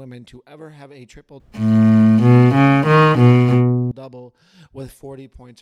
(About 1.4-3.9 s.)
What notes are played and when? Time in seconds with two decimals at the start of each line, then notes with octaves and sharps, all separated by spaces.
1.59 A2
2.22 B2
2.55 C#3
2.87 D#3
3.19 B2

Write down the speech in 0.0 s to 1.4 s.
women, to ever have a triple